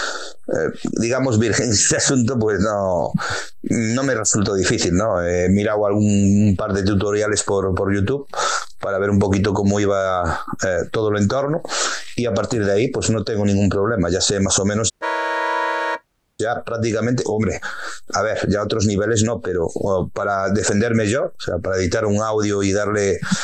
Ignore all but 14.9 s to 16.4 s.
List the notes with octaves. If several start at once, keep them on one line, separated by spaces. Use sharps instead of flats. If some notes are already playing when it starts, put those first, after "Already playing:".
E4 A#4 B4 C#5 D#5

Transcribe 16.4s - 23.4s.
ya prácticamente, hombre, a ver, ya otros niveles no, pero para defenderme yo, o sea, para editar un audio y darle